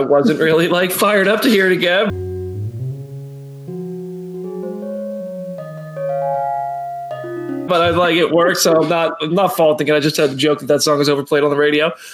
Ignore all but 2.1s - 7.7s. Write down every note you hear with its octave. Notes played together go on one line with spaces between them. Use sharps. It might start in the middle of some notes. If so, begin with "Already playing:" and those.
Already playing: F#2 F#4
G#2
A#2
C3
C#3
F3 F#4
F#4
F#3 G#4
G#3 C5
C#5
F#3
F3
D#3 D#5
D#5
C#5
F5
G#5
C#3 F5
C3 D#5
F4
D#4
C#4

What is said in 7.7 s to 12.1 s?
But I like it works, so I'm not I'm not faulting it. I just had to joke that that song is overplayed on the radio.